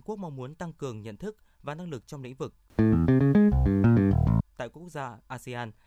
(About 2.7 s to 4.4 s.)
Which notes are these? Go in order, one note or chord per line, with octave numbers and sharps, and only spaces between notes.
A2
E2
C3
C#3
G#3
C2
G2
A#2
G2
D#1
A1